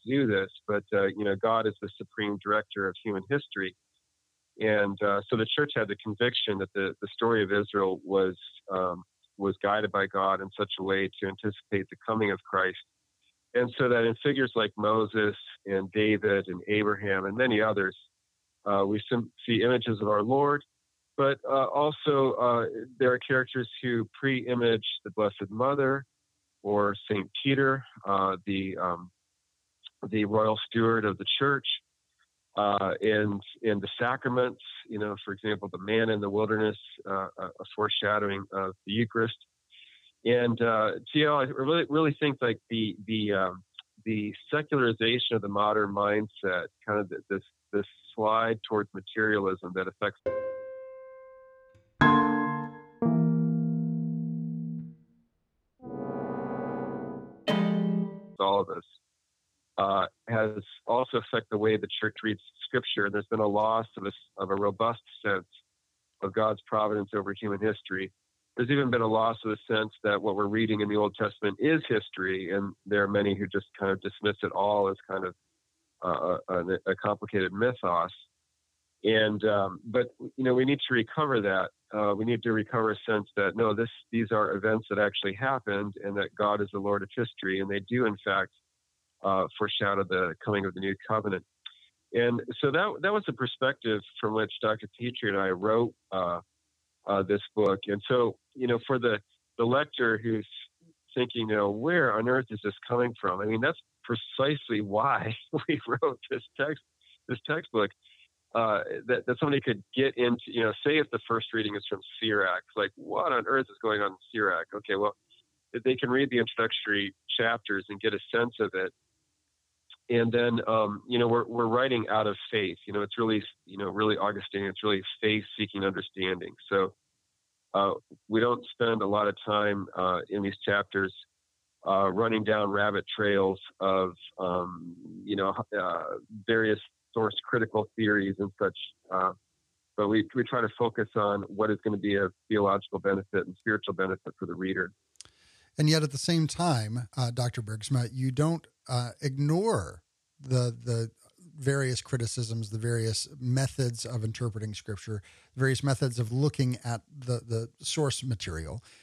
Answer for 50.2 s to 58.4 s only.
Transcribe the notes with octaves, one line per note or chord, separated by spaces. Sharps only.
C5
D3 A#3 A5 C6 G#6
E3 A#3
C2 A2 C#3 A#3 B3
F3 G3 G#3 A4 D#5